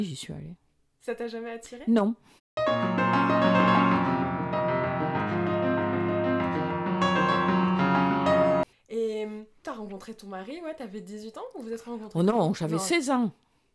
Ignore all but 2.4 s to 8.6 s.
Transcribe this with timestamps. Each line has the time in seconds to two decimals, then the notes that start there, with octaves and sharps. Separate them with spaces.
2.57 D#5
2.66 A#2 C#5
2.83 F#3
2.98 A#2 C5
3.13 C#4
3.30 A#2 D#5
3.42 F#3 C#5
3.55 C5
3.60 A#2
3.68 C#5
3.75 C#4
3.92 F2
4.06 C3
4.22 F2
4.38 D#3
4.53 F2 D#5
4.68 C3
4.84 F2
5.00 D#3
5.15 G#2
5.31 F3
5.47 D#4
5.62 C4
5.77 G#2
5.93 F3
6.08 D#4
6.24 C4
6.40 F2
6.55 D#3
6.70 F2
6.86 F#3
7.02 F2 C#5
7.15 D#3 C5
7.29 F2 C#5
7.48 F#3
7.63 F2
7.79 C#3
7.95 C#4
8.11 F#3
8.26 F2 D#5
8.41 C#3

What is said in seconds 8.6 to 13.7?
Et euh, t'as rencontré ton mari, ouais, t'avais 18 ans ou vous êtes rencontrés? Oh non, j'avais Non. 16 ans.